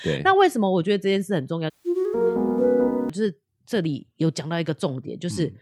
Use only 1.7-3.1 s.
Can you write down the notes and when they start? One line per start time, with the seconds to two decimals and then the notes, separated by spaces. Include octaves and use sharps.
1.85 F4
1.95 F#4
2.05 G#4
2.14 F#3 A#3 A#4
2.36 G#3 B3
2.58 A#3 C#4 B4
2.80 B3 D#4